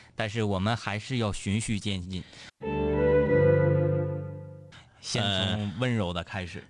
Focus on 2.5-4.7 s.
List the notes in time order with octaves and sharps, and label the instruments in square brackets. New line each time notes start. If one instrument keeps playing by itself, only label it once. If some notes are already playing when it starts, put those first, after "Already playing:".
[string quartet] D2 D3 G3 A4
B4
G2 D3 F3 B4